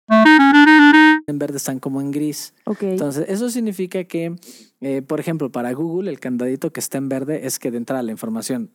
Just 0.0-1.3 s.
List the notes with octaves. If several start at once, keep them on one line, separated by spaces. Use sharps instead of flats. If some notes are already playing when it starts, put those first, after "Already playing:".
A3
D#4
C#4
D4
D#4
D4
D#4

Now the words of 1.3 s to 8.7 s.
en verde, están como en gris. ok. Entonces, eso significa que, eh, por ejemplo, para Google, el candadito que está en verde es que de entrada la información